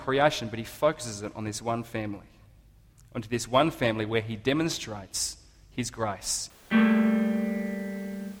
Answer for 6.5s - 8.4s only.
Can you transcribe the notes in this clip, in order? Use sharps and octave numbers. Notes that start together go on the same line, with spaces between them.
G3 A3 A#3